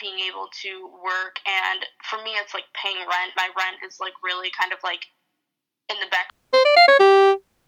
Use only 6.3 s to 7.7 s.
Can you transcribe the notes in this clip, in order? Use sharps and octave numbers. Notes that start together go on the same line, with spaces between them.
C5
D5
F5
C#5
G4